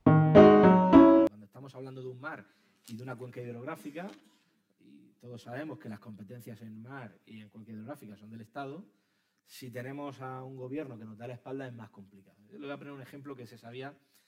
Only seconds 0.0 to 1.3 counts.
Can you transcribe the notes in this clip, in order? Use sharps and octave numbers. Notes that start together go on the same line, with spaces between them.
D#3
G#3 D#4 F#4
F#3
C#4 E4